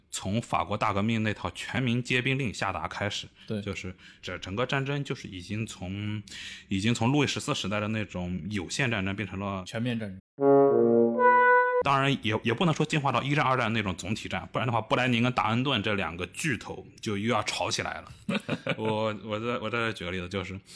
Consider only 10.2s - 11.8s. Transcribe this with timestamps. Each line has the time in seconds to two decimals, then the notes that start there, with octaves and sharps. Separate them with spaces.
10.40 C#3
10.70 A#2
11.17 B4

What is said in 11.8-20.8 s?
当然也也不能说进化到一战、二战那种总体战，不然的话，布莱宁跟达恩顿这两个巨头就又要吵起来了。我我再我再举个例子，就是